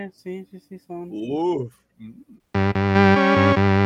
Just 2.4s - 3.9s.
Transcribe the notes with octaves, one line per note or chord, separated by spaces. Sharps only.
G2
G2
G3
C#4
G2
G2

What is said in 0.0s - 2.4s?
sí, sí, sí, son. Uf, mm,